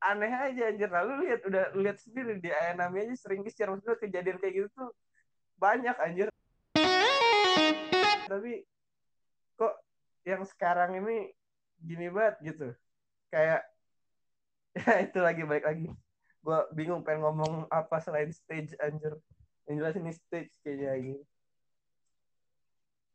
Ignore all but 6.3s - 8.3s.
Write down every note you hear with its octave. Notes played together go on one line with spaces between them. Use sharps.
D#4
F#4
C#5
A#4
G#4
F#4
D#4
F#4
G#4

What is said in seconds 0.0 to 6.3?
aneh aja anjir. Lalu lihat udah lihat sendiri di Ayanami aja sering share maksud gua kejadian kayak gitu tuh banyak anjir.